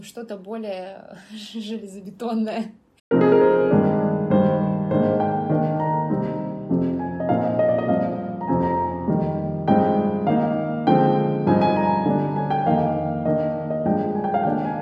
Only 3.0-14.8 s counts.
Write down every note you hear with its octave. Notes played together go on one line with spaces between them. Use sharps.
C3 F3 C4 D#4 A#4
G#4
A#4
C5
G2 D#3 G#3 D4
G2 D#3 G3 C5
G#2 D#3 A#3 D4 C5
G5
D#3 A#3 D4
A#5
C3 G3 C4 D#4
F2 C3 F3 C4
G#5
D#5
A#2 F3 C4 D#4 F5
D#5
D#5
D5
D#5
G2 F3 C4 F5
A#5
F2 C3 F3 C4 G#5
A#5
F2 D#3 G3
G2 F3 G#3 C4 D#4 G5
D#3 A#3 D#4 F5
D3 F3 G#3 C4 G5
G2 F3 C4 D#4 G#5
G#5
A#5
D3 G3 D4
G#5
G5
F2 D#3 A#3 D#4 F5
D#3 A#3 D4 D#5
D#5
G2 F3 G#3 D4 G5
G#5
G5
F5
D#3 A#3 D4 G5
G#5